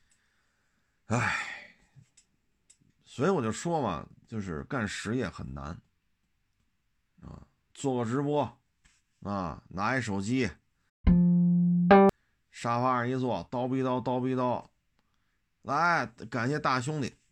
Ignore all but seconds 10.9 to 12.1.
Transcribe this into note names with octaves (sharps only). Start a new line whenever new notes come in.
F3
G3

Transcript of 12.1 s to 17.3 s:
沙发上一坐，叨逼叨叨逼叨，来，感谢大兄弟